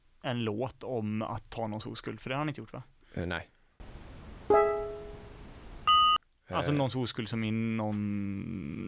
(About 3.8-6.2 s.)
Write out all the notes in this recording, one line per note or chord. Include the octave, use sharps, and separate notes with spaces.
G#4 E5
D#6 F#7